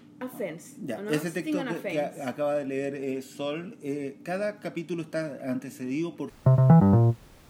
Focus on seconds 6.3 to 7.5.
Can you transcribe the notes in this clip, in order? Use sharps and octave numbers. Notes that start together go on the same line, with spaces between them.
C3
C3
E3
G2
A#2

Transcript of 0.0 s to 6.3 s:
offense. Ya, ¿o no? ese texto que, que acaba de leer eh, Sol, eh, cada capítulo está antecedido por